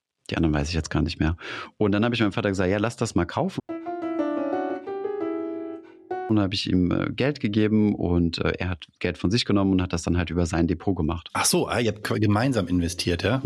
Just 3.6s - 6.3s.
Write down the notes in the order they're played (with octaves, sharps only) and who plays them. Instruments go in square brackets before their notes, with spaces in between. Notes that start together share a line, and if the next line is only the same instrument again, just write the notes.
[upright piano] E4
F4
E4
D4
C#4
F#4
F#4
G4
G#4
E4
F#4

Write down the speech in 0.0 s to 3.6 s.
die anderen weiß ich jetzt gar nicht mehr. Und dann habe ich meinem Vater gesagt, ja, lass das mal kaufen.